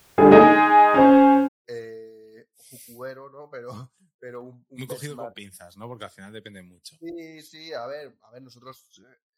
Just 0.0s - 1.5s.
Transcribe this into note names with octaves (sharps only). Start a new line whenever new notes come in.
D3 G3 G#4
G#3 D#4 G#4
C#4 C5